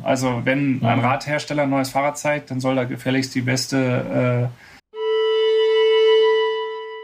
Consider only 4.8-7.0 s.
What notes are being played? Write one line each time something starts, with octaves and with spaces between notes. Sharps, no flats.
A4 B5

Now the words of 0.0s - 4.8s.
Also wenn ein mhm. Radhersteller ein neues Fahrrad zeigt, dann soll da gefälligst die beste